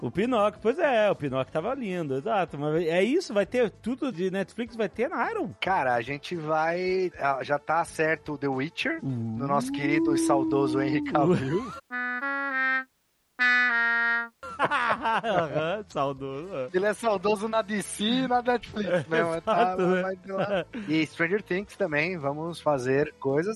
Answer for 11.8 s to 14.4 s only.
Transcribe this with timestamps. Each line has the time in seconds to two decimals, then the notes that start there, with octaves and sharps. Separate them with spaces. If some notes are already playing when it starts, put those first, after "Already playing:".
11.92 B3
12.22 C#4
12.51 C4
13.40 B3
13.70 A#3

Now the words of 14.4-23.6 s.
uhum, saudoso. Ele é saudoso na DC e na Netflix, né? Mas tá, vai ter lá. E Stranger Things também, vamos fazer coisas.